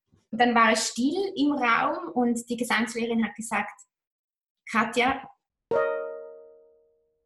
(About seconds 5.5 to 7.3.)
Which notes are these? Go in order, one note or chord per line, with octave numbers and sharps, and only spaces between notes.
A#4 C#5 D#5